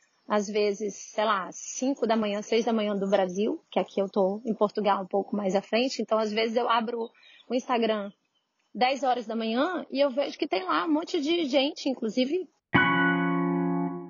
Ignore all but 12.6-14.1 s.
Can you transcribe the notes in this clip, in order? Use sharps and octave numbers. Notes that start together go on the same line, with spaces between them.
F3 C#4 B5 C#6 F#6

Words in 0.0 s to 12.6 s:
às vezes, sei lá, 5 da manhã, 6 da manhã do Brasil, que aqui eu tô em Portugal um pouco mais à frente, então às vezes eu abro o Instagram 10 horas da manhã e eu vejo que tem lá um monte de gente, inclusive